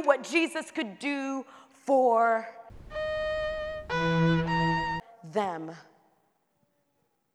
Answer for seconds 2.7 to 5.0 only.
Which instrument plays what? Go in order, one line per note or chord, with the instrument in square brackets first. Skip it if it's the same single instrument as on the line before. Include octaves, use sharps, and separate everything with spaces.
[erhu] D#5
[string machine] E3 [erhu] B4
[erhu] A#5